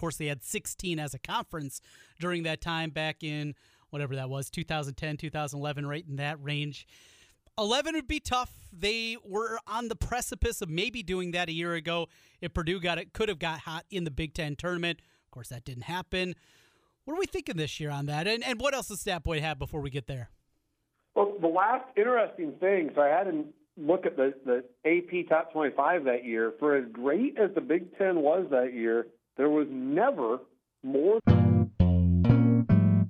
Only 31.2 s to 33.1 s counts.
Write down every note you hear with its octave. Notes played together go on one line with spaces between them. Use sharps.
G2 A#2 E3 A#3
F2
A#2 A#3 C4 C#4
G#2 F3 G3 A3